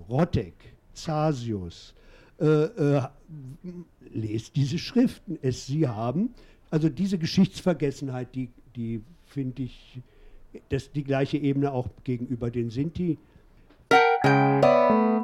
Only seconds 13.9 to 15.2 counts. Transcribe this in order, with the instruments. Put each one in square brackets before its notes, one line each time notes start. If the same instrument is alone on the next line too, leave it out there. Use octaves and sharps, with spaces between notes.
[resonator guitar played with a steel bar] A#4 F#5 G5 [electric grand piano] B6
[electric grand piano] C#3 [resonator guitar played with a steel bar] G#3 G5
[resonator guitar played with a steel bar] B3 [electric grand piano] C#5 D5 E5
[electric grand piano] A3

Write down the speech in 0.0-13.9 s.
Rottek, Zasius, äh, äh, lest diese Schriften. Es sie haben, also diese Geschichtsvergessenheit, die, die finde ich, das die gleiche Ebene auch gegenüber den Sinti.